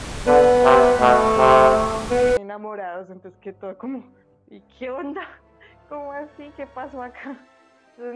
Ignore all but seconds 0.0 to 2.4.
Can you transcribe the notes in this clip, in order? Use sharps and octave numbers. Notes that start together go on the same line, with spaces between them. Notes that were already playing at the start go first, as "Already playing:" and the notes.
D3 B3
C3
B2 A3
C3
B3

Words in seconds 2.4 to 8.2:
enamorados, entonces que todo como, ¿y qué onda? ¿Cómo así? ¿Qué pasó acá? Entonces